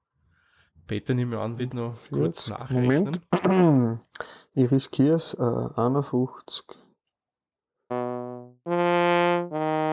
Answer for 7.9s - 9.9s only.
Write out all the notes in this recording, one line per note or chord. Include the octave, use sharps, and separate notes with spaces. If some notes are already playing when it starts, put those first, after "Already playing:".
Already playing: B2
F3
D#3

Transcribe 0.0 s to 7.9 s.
Peter, mir an, wird noch kurz nachrechnen. Moment. Ich riskiere es, äh, 51,